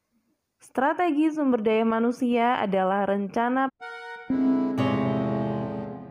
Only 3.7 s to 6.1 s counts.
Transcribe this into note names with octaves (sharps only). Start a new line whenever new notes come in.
A#4 F#5
D3 G#3 C4 E4
E2 A2 C3 F3 G#3 C#5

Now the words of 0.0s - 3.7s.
Strategi sumber daya manusia adalah rencana